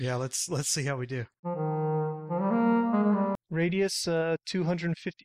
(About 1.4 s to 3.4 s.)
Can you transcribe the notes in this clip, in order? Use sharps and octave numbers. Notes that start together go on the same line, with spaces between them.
F3
D#3
F3
G3
A#3
G#3
G#3
G3